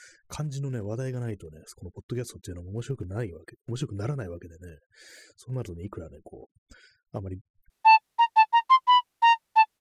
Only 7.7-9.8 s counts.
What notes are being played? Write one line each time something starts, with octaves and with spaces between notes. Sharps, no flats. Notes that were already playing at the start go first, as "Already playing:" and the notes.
A5
A#5
A5
A#5
C6
B5
A#5
A5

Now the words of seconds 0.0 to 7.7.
漢字のね、話題がないとね、このポッドキャストっていうのも面白くないわけ、面白くならないわけでね、そうなるとね、いくらね、こう、あんまり、